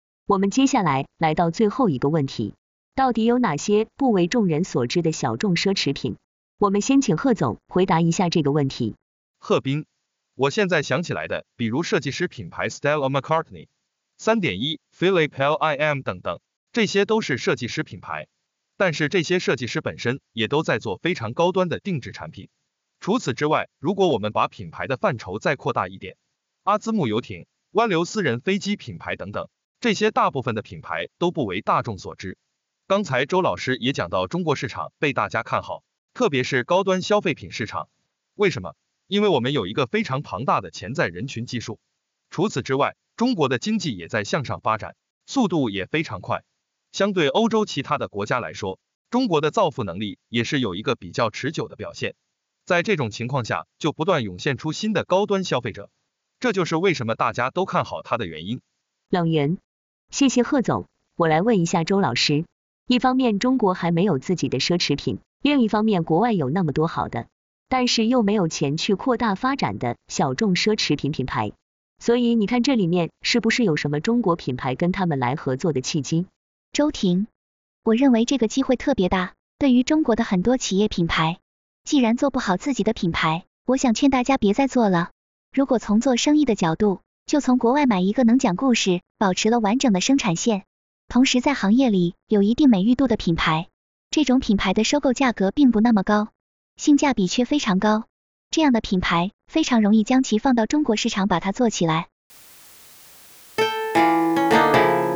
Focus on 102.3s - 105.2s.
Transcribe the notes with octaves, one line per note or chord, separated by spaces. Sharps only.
A4 G5
E3 F4 D5
C#4
D3 A#3 D4 D#4
C#3 F3 E4